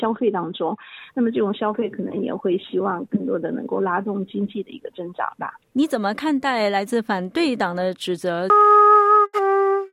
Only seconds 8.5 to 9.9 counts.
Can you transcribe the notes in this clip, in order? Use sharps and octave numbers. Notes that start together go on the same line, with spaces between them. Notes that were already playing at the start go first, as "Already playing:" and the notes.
Already playing: G#4
G#4
G4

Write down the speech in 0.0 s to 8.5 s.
消费当中，那么这种消费可能也会希望更多的能够拉动经济的一个增长吧。你怎么看待来自反对党的指责？